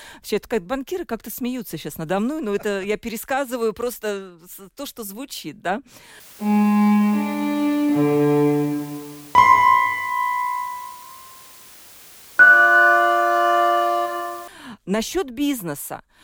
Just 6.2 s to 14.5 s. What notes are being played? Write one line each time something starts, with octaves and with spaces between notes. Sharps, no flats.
G#3
D4
D3
B5 C6
F4 D5 F#6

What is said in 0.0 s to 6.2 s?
Вообще, это как банкиры как-то смеются сейчас надо мной, но это я пересказываю просто то, что звучит, да.